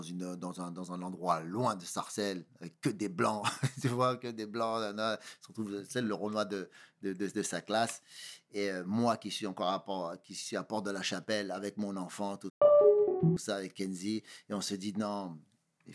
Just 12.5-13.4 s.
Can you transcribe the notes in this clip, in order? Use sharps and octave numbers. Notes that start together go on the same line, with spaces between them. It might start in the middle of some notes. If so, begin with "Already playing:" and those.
D5
G#4
F#4
E3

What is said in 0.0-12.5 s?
une, dans, un, dans un endroit loin de Sarcelles, avec que des blancs, tu vois, que des blancs. nana. Il se retrouve, c'est le Renoir de, de, de, sa classe. Et euh, moi qui suis encore à Port, qui suis à Port de la Chapelle avec mon enfant, tout